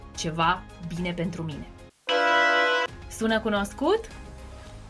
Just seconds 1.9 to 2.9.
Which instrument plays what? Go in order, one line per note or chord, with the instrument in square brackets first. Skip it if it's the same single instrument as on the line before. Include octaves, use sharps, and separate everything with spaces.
[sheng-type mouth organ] D4 F4 G6 [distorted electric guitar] E4 [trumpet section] B4